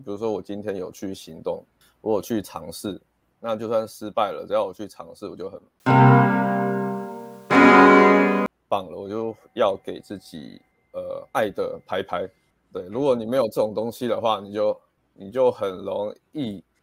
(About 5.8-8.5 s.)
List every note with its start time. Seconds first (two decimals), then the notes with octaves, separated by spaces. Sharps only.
5.86 C3 G3 A#3
7.51 F#2 G3 G#3 B3 C#4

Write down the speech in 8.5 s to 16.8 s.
棒了。我就要给自己呃爱的拍拍。对，如果你没有这种东西的话，你就你就很容易